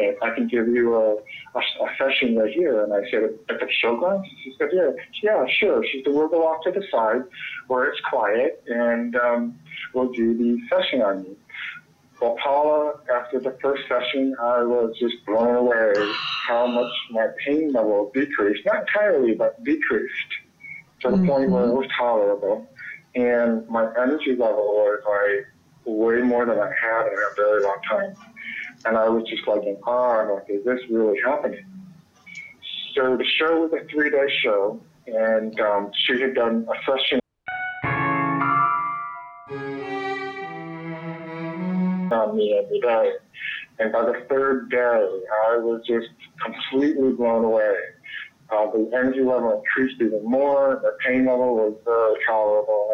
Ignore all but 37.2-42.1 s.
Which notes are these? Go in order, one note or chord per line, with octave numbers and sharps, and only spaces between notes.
F#5
C#3 E3 F4 A4 C#5
F5 B5 D6 E6 F6
C#3 G#4
G4
E3
E3
F#3